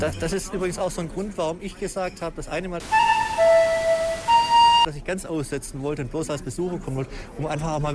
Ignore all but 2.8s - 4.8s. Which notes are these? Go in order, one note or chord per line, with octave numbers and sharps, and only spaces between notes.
A5
A#5
A5
E5
A#5